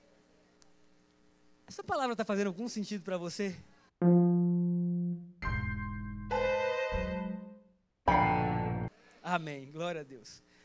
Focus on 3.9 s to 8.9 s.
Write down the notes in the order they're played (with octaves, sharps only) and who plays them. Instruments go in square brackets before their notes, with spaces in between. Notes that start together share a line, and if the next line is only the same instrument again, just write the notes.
[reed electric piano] F3
[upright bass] E1 G#2 [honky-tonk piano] C6 G6 C7
[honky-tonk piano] B4 A5 [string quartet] C5 D#5
[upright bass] F#3 G#3
[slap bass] A#1 G2 B2 [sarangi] D3 [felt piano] G5 A#5 C7 [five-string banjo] B5